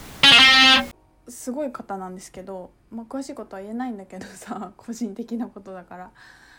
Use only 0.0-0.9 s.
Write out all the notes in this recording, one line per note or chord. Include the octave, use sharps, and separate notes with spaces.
C#4
A#3
C4